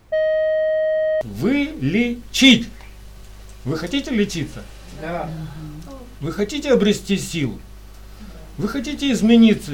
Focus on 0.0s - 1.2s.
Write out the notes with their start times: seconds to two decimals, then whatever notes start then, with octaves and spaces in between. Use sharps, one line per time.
0.12 D#5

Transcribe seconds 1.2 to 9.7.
вылечить. Вы хотите лечиться? Да. Вы хотите обрести силу? Вы хотите измениться